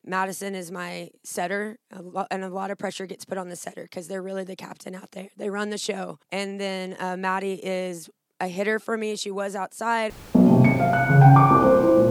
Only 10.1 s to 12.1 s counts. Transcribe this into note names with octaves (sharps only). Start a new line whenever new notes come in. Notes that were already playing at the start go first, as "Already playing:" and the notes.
B1
C3
C#7
F5
F#6
C#3
G5
D6
C2
C5
E4
A#2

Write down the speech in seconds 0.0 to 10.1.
Madison is my setter, and a lot of pressure gets put on the setter because they're really the captain out there. They run the show. And then uh, Maddie is a hitter for me. She was outside.